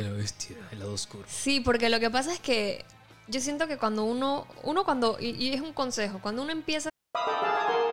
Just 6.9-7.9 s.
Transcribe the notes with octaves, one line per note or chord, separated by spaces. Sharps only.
E5 F5 B5 D6 D#6
A4 D#5 G5 D6 D#6
G#4 F5 A5
E5 G#5 A5 D6 D#6
A#4 F#5 C6